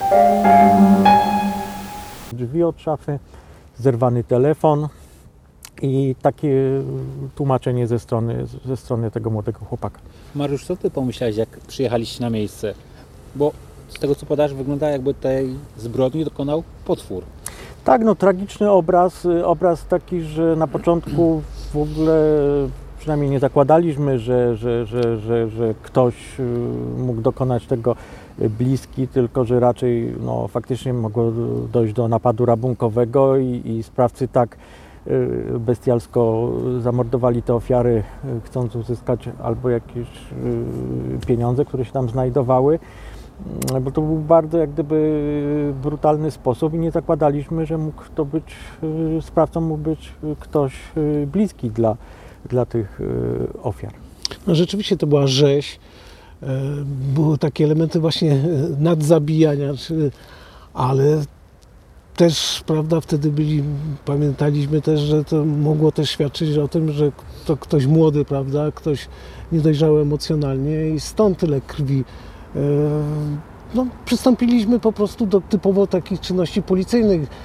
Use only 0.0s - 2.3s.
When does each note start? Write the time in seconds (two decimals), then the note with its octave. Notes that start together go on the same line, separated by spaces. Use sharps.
0.01 G5
0.11 G#3 D5 F5
0.28 G#3
0.44 G2 F5 G#5
0.61 G2
0.77 G3
0.93 G2
1.05 G#5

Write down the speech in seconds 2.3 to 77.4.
drzwi od szafy, zerwany telefon i takie tłumaczenie ze strony, ze strony tego młodego chłopaka. Mariusz, co ty pomyślałeś, jak przyjechaliście na miejsce? Bo z tego co podasz, wygląda jakby tej zbrodni dokonał potwór. Tak, no tragiczny obraz, obraz taki, że na początku w ogóle przynajmniej nie zakładaliśmy, że, że, że, że, że ktoś y, mógł dokonać tego bliski, tylko że raczej no, faktycznie mogło dojść do napadu rabunkowego i, i sprawcy tak y, bestialsko zamordowali te ofiary, y, chcąc uzyskać albo jakieś y, pieniądze, które się tam znajdowały, bo to był bardzo jak gdyby brutalny sposób i nie zakładaliśmy, że mógł to być, y, sprawcą mógł być ktoś y, bliski dla, dla tych y, ofiar. No rzeczywiście to była rzeź. Były takie elementy właśnie nadzabijania, ale też, prawda, wtedy byli, pamiętaliśmy też, że to mogło też świadczyć o tym, że to ktoś młody, prawda, ktoś niedojrzały emocjonalnie i stąd tyle krwi. E, No, przystąpiliśmy po prostu do typowo takich czynności policyjnych.